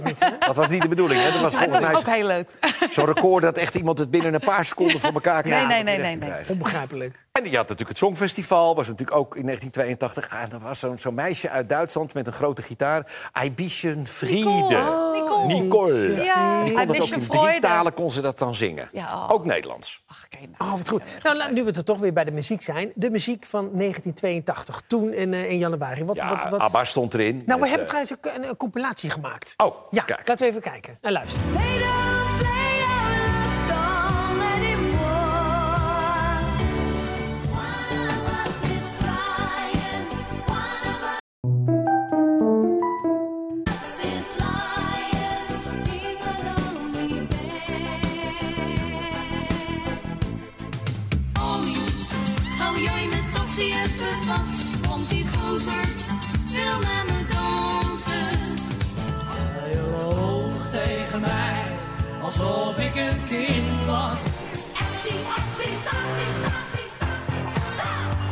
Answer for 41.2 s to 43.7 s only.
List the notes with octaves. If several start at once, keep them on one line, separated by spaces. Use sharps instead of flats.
B2
E4
G5
D#4
A3
F4
B5
E4